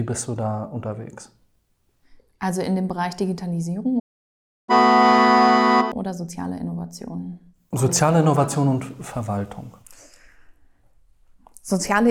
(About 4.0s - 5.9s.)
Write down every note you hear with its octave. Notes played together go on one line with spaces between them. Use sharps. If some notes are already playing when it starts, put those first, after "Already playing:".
A3 B3 F#4 B5